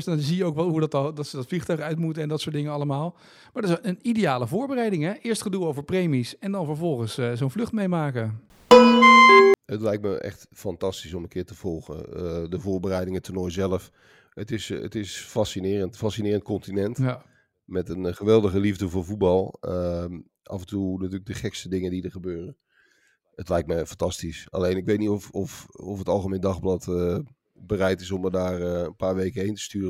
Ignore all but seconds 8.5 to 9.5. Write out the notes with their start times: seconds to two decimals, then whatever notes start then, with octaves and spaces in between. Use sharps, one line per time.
8.71 A#3 B4
9.02 C6
9.29 G4